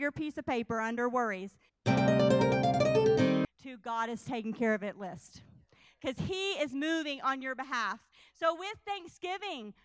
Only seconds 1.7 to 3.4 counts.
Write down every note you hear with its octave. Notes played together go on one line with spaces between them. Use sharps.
D2 C3 G3 G5
G5
D#5
D5
C5
A#4
G5
F5
F5
D5
D#5
A4
G4
D#3 G3 C4 D#4